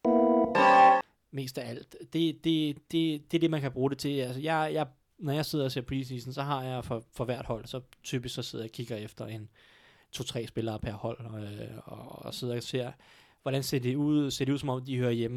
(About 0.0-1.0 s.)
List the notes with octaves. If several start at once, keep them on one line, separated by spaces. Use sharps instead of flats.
A#3 B3 E4
G3 C#4 C5 A5